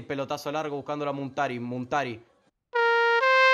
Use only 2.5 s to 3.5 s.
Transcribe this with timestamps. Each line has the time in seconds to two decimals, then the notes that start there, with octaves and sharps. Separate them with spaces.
2.75 A#4
3.21 C5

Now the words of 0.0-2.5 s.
el pelotazo largo buscándolo a Muntari. Muntari.